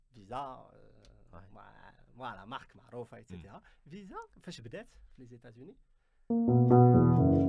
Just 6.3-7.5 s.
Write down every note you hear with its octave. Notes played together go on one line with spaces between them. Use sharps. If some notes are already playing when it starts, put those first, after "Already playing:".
Already playing: A#3
B2
B2
E2
F#1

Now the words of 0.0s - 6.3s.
فيزا Ouais. فوالا مارك معروفة ايتترا فيزا فاش بدات في لي زيتازوني